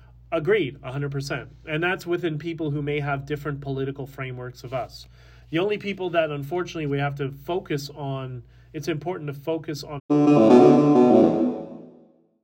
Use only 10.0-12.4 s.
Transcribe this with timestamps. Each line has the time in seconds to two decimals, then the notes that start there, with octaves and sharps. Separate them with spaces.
10.10 D3
10.27 D3
10.38 A2
10.49 B2
10.60 D3
10.77 D3
10.94 B2
11.11 A2
11.22 E2